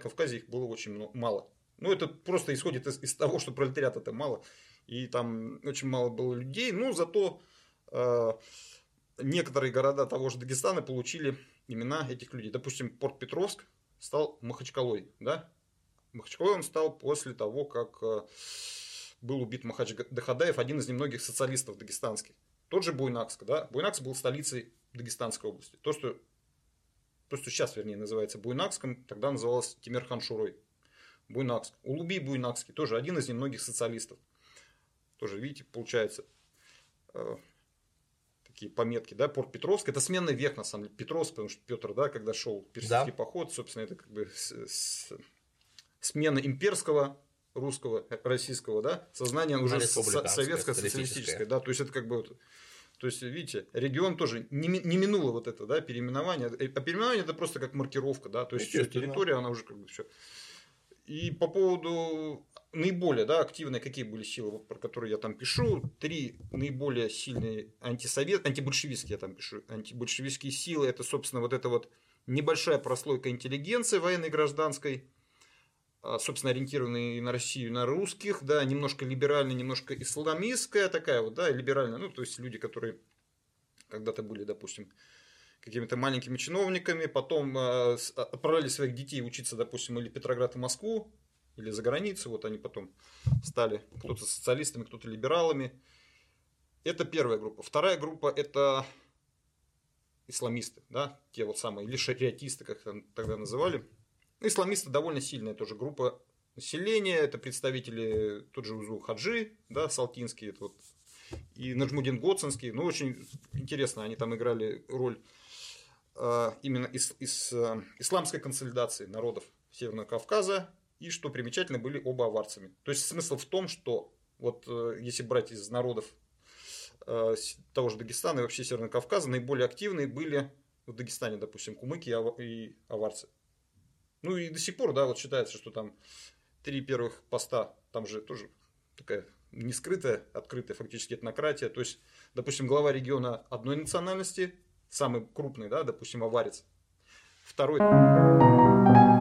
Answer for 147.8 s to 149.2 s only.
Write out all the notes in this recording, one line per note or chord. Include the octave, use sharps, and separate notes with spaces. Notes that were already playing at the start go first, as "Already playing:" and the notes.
Already playing: G#3
C#3
E3
B2 A#5
A#5
G3
B2 G5
G#5